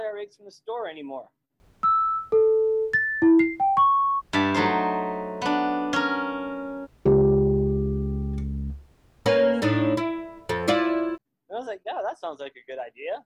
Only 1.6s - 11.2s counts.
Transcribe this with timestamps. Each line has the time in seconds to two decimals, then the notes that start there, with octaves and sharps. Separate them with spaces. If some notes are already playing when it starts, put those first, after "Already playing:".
1.83 E6
2.32 A4
2.93 A6
3.22 E4
3.39 C7
3.60 G5
3.77 C#6
4.33 G2 G4 E5 A5
4.54 F#3 A3 D#4 C5
5.42 B3 D4
5.93 C#4 A#4
7.05 C#2 G4
9.26 A#3 C#4 B4
9.62 A2 D4 D#4
9.97 E4
10.49 F2 A4
10.68 E4 F4 D5